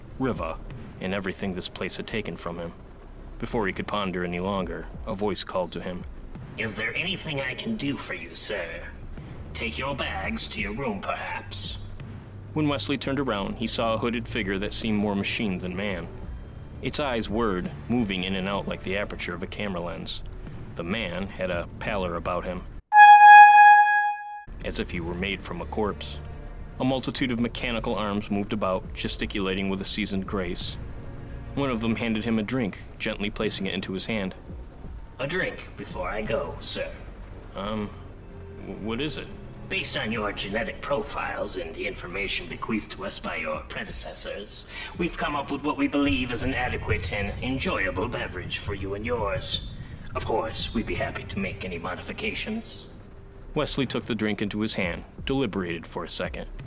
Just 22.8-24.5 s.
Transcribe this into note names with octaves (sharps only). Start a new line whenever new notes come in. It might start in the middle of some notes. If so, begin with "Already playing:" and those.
G#5
G#5
G#5